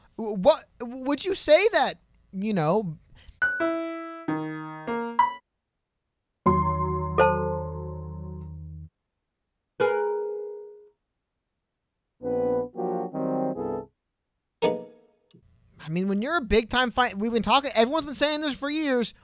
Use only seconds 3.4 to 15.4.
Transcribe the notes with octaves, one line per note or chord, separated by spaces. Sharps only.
F#6
E4
D#3
A#3
B5
E2 D#3 F#3 C6
A4 C5 A5
G#4 A#4 B4
A#1 B3 C4 D4 B4
F3 F#3 A#3 D4 F#4 G4
D#3 F#3 G3 C4
C2 G2 B3 E4 G#4 A4
G#3 A#3 B3 D#4 A4 A#4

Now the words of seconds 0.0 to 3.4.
What would you say that you know?